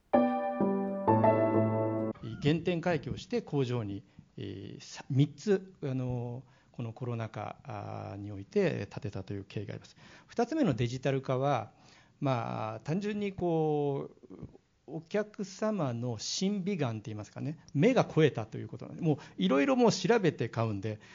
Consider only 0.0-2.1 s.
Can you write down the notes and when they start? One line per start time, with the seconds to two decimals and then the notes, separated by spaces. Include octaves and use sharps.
0.13 B3 D5 G5
0.60 G3
1.08 A2 A5
1.23 E5 A5
1.54 A2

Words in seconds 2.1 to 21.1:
原点回帰をして工場に 3つあのこのコロナ禍において建てたという経緯があります。2つ目のデジタル化は まあ単純にこうお客様の審美眼って言いますかね。目が肥えたということなんで。もういろいろもう調べて買うんで